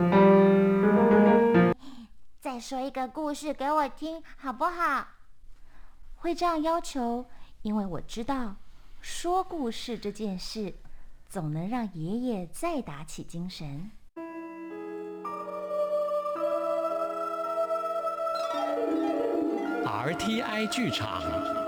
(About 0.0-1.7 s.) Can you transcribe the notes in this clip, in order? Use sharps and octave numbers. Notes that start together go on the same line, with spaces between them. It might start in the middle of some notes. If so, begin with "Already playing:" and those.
Already playing: F3
G3
G#3
A#3
G#3
A#3
F3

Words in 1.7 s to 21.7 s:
再说一个故事给我听，好不好？会这样要求？因为我知道，说故事这件事，总能让爷爷再打起精神。而 TI 剧场